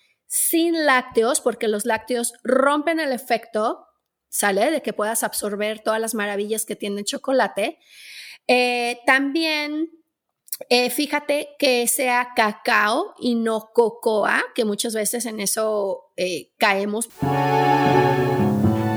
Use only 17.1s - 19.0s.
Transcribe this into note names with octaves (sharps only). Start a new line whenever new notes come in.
C#3 D4 F#4 A4 C#5 G#5
C#3
B2
B2
G#2
A2 F#4 B4 F#5 A5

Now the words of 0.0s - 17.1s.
sin lácteos, porque los lácteos rompen el efecto, ¿sale? De que puedas absorber todas las maravillas que tiene el chocolate. Eh, también eh, fíjate que sea cacao y no cocoa, que muchas veces en eso eh, caemos,